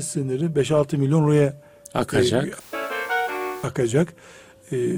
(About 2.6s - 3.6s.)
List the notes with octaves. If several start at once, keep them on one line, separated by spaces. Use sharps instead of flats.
A3 C#4 E4 C#5 D5
A3 A#3 C5
A#4 F#5
A#3 D4 F#4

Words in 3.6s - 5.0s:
e, akacak. E,